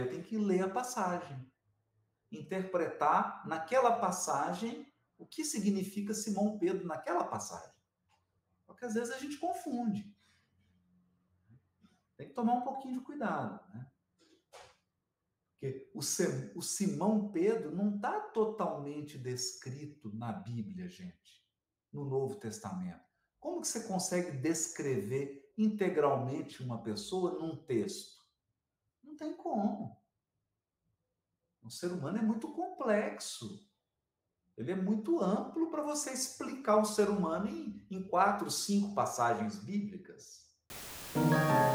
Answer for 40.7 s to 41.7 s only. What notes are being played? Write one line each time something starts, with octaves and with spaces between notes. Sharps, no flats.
D3 E3 B3 D#4 A#4
C#5 D#5 G5 G#6
C3 G#3 A5